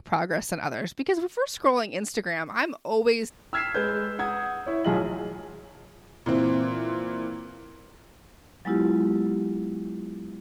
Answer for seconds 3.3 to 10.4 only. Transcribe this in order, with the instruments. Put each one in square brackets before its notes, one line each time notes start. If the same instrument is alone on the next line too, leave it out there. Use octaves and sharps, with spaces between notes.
[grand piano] E6 F6 G#6 B6 C7 E7
G#3 B4 G6
F#5 D#6 G#6
E4 C#5
B1 F#3 F4 G#4 D#5 F#7
[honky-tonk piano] A#2 E3 C4
[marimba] F#3 G#3 B3 E4 F4 G4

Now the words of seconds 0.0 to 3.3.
progress than others? Because if we're scrolling Instagram, I'm always